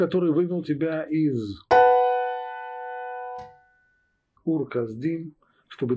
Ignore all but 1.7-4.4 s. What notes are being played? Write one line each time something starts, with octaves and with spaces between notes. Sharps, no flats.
B4 F#5 A5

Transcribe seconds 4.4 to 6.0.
Ур-Каздим, чтобы